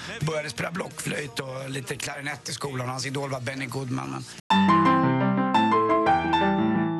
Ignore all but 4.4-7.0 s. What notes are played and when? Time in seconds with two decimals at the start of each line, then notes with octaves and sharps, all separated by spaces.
4.50 G2 A5
4.68 E3 C6
4.85 C4 C6
5.03 C3
5.20 G3
5.37 C4
5.54 A2 A5
5.71 A3 C6
5.89 E4 C6
6.06 E2 G5
6.24 E3
6.33 A5
6.41 G3
6.58 A2
6.75 E3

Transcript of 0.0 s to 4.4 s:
började spela blockflöjt och lite klarinett i skolan. Hans idol var Benny Goodman.